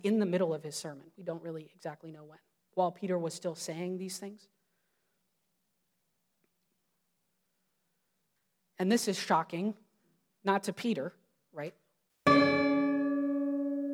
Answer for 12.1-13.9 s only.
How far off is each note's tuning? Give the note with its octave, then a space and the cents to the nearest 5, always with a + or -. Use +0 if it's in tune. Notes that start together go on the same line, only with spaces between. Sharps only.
C#4 +25 G#4 +30 D5 -25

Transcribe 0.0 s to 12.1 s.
in the middle of his sermon. We don't really exactly know when. While Peter was still saying these things. And this is shocking, not to Peter, right?